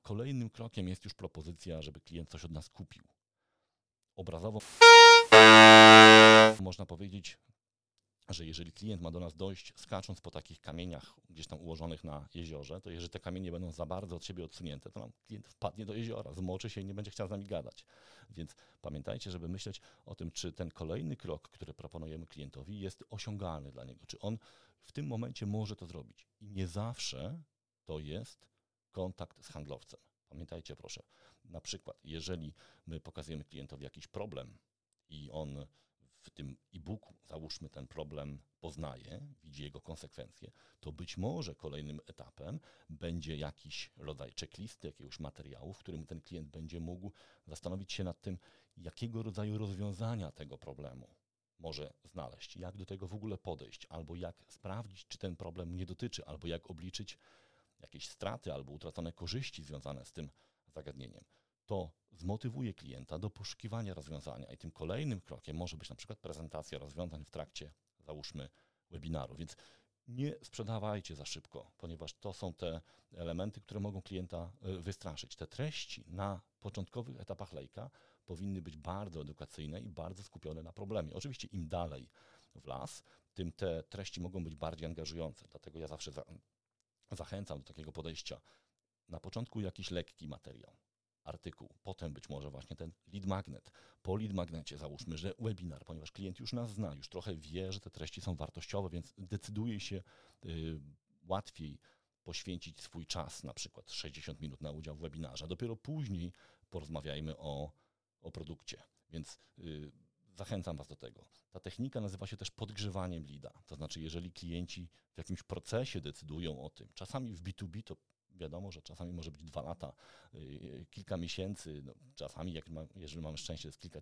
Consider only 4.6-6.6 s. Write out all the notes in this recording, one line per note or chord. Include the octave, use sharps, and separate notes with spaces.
A#4
A2